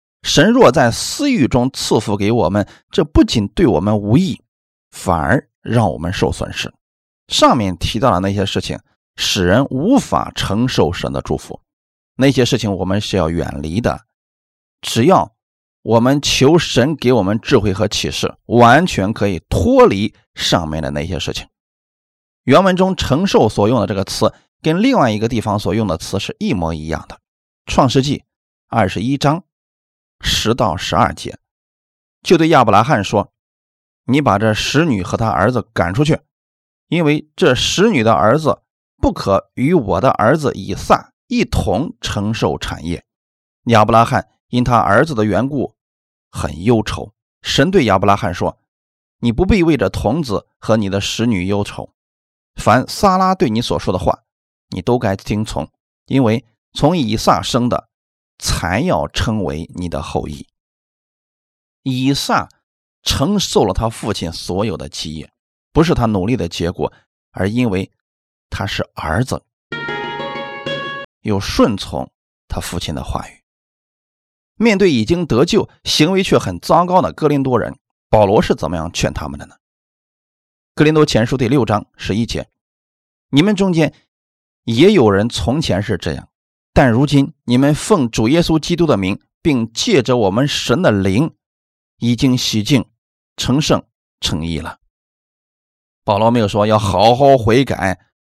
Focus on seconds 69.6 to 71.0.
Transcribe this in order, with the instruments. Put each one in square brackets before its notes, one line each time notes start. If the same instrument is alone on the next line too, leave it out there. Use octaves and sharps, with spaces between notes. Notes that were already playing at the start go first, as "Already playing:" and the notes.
[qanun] A#4
G#4
G#4
C#5
C#5
C#5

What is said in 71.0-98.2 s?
又顺从他父亲的话语。面对已经得救、行为却很糟糕的哥林多人，保罗是怎么样劝他们的呢？哥林多前书第六章十一节：你们中间也有人从前是这样，但如今你们奉主耶稣基督的名，并借着我们神的灵，已经洗净、成圣、成义了。保罗没有说要好好悔改